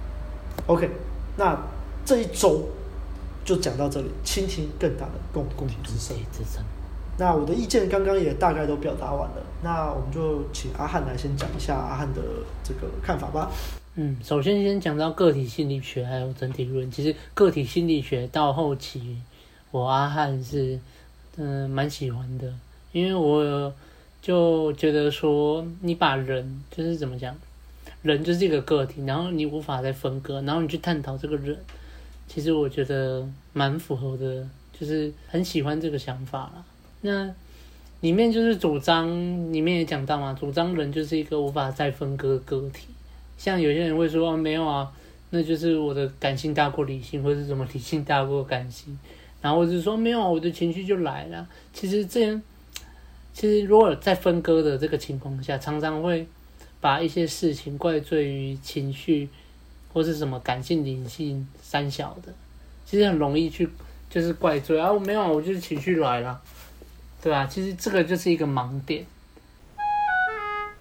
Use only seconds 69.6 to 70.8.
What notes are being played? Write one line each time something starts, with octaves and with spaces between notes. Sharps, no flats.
G#5
F#5
A4
G#4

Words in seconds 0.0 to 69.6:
OK，那。这一周就讲到这里，倾听更大的共共体之声。那我的意见刚刚也大概都表达完了，那我们就请阿汉来先讲一下阿汉的这个看法吧。嗯，首先先讲到个体心理学还有整体论。其实个体心理学到后期，我阿汉是嗯蛮喜欢的，因为我就觉得说，你把人就是怎么讲，人就是一个个体，然后你无法再分割，然后你去探讨这个人。其实我觉得蛮符合的，就是很喜欢这个想法啦。那里面就是主张，里面也讲到嘛，主张人就是一个无法再分割个体。像有些人会说，没有啊，那就是我的感性大过理性，或者是什么理性大过感性。然后我就说没有啊，我的情绪就来了。其实这样，其实如果在分割的这个情况下，常常会把一些事情怪罪于情绪。或是什么感性、灵性、三小的，其实很容易去就是怪罪啊，我没有，我就是情绪来了，对啊，其实这个就是一个盲点，